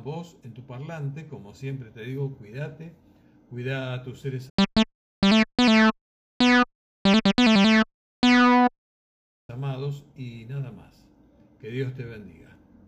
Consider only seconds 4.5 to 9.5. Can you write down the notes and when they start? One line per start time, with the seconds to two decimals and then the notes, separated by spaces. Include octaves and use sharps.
4.58 G3
4.77 A3
5.23 G3
5.31 A3
5.59 B3
5.68 A3
6.40 B3
7.05 G3
7.14 A3
7.25 G3
7.38 B3
7.46 A3
7.56 G3
7.64 A3
8.23 B3